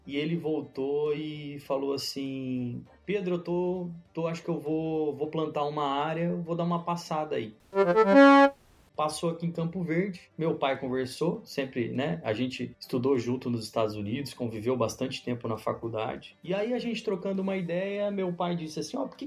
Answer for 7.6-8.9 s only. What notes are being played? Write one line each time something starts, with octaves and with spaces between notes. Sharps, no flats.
G3
F3
A3
G3
C#4